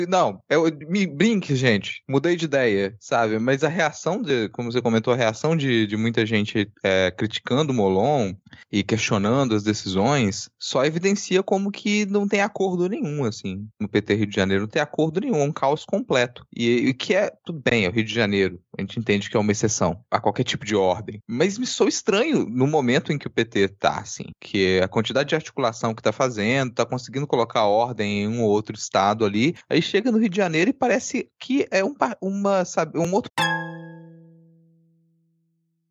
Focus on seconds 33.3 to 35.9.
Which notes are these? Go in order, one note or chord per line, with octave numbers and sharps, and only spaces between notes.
E3 C5 A5 G#6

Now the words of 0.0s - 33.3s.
Não, eu, me brinque, gente. Mudei de ideia, sabe? Mas a reação de, como você comentou, a reação de, de muita gente é, criticando o Molon e questionando as decisões só evidencia como que não tem acordo nenhum, assim, no PT Rio de Janeiro. Não tem acordo nenhum, é um caos completo. E, e que é, tudo bem, é o Rio de Janeiro. A gente entende que é uma exceção a qualquer tipo de ordem. Mas me sou estranho no momento em que o PT tá, assim, que a quantidade de articulação que tá fazendo, tá conseguindo colocar ordem em um ou outro estado ali, aí chega no Rio de Janeiro e parece que é um, uma, sabe, um outro